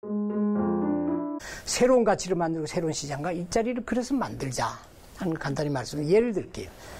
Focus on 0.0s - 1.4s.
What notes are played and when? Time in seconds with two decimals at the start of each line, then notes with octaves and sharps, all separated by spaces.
0.03 G#3
0.30 G#3
0.55 F2
0.82 D4
1.07 E4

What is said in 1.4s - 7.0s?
새로운 가치를 만들고 새로운 시장과 일자리를 그래서 만들자. 하는 간단히 말씀을 예를 들게요.